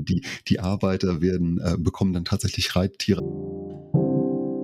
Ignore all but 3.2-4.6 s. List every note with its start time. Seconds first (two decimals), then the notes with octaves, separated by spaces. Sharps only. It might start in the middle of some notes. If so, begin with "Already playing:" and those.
Already playing: F2 D3 G3
3.94 D3 G3 C4 E4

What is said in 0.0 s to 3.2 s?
Die, die Arbeiter werden, äh, bekommen dann tatsächlich Reittiere.